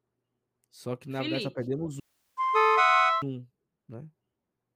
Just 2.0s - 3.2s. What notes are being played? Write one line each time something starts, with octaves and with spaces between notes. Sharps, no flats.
C6
A4 D#6
E5 F#5 D#6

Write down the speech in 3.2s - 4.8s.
um, né?